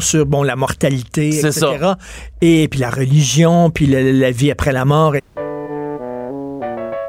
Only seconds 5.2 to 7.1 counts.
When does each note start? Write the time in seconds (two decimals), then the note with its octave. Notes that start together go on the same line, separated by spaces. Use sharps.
5.37 D3 B4 D5
5.68 D3
5.99 B2
6.30 C#3
6.61 A#2 D5 F#5
6.77 C#5 E5
6.92 C#5 E5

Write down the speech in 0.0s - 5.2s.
sur bon la mortalité, etc. ça. Et puis la religion, puis la, la vie après la mort.